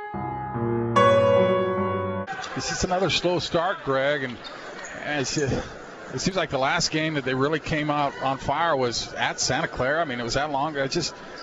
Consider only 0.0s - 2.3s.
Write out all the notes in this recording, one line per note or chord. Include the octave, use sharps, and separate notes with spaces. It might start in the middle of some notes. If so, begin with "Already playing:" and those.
Already playing: G#4
C2
A#2
G2 B4 C#5
F#3
G2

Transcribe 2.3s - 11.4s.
This is another slow start, Greg, and, and it seems like the last game that they really came out on fire was at Santa Clara. I mean, it was that long. It just